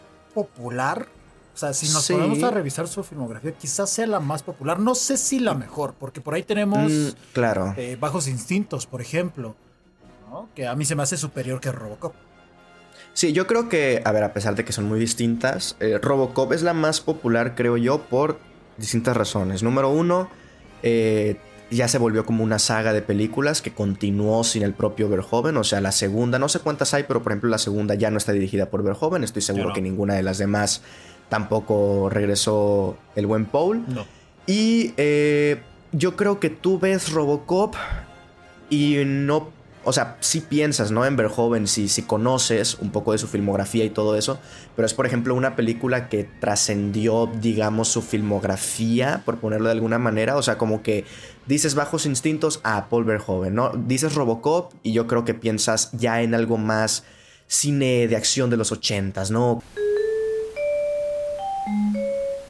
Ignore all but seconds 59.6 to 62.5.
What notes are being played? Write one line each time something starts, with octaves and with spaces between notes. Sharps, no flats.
G#4
A4
D5
G5
G#3
C#5